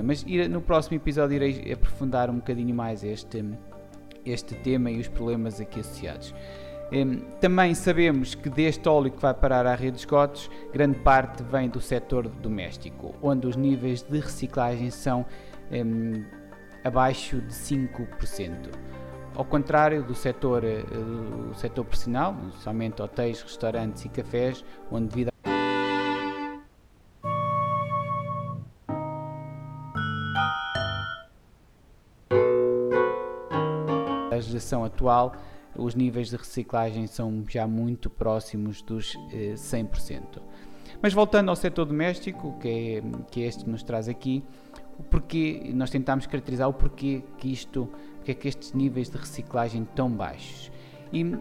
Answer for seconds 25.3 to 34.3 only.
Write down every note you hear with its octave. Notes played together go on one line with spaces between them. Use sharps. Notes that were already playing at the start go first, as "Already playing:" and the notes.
B2 G#3 D4 G4 B4 F5
A2 C3 E3 D5 C#6
A#2 D3 C4 D#4
G2 D3 A3 E6 F#6
G5 A#5 D#6 F6 F#6 G7
D2 G2 B2 E5
B2 G#3 A4
F#4 A4 B4 C5
D#3 C#4 E4
A#3 C#4 D5
C#4 D#4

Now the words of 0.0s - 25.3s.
Mas no próximo episódio irei aprofundar um bocadinho mais este, este tema e os problemas aqui associados. Também sabemos que deste óleo que vai parar à rede de esgotos, grande parte vem do setor doméstico, onde os níveis de reciclagem são abaixo de 5%. Ao contrário do setor, eh, do setor profissional, somente hotéis, restaurantes e cafés, onde devido